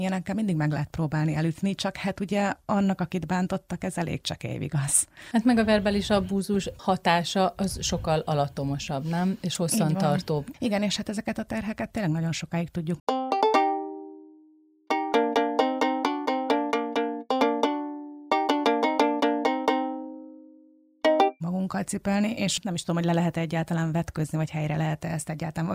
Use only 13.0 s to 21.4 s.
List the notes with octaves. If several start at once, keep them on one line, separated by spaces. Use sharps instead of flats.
C4
G4
A4
D#4 G4
D#4 G4
A#3 D4
A#3 D4
C4 D#4
C4 D#4
D4 F#4
C4 D#4
A#3 D4
A#3 D4
A#3 D4
C4
A#3 D4
D4 F#4
D#4 G4
D4 F#4
A#3 D4
C4 D#4
A#3 D4
A#3 D4
C4 D#4
C4 D#4
C4 D#4
G4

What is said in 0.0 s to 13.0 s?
ilyenekkel mindig meg lehet próbálni elütni, csak hát ugye annak, akit bántottak, ez elég csak évigaz. Hát meg a verbális abúzus hatása az sokkal alattomosabb, nem? És hosszantartóbb. Igen, és hát ezeket a terheket tényleg nagyon sokáig tudjuk